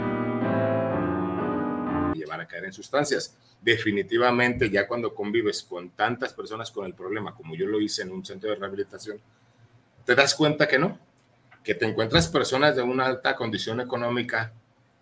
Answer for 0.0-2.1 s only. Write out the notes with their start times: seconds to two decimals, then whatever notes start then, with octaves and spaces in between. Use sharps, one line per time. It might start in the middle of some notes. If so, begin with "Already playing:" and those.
Already playing: A#2 G3 B3 D#4
0.41 A2 E3 G3 C4
0.90 F#2 D3 F3
1.38 D#3 G#3 B3 D4
1.86 F2 D3 F3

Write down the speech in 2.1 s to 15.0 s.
llevar a caer en sustancias. Definitivamente ya cuando convives con tantas personas con el problema, como yo lo hice en un centro de rehabilitación, te das cuenta que no, que te encuentras personas de una alta condición económica